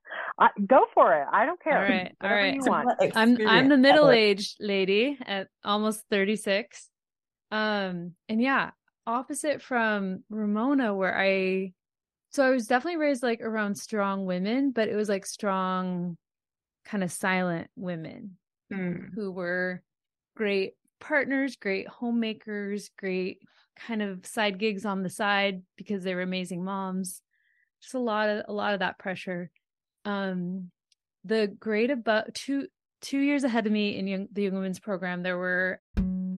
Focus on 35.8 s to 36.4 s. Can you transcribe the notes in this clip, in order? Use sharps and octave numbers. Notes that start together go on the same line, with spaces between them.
F#3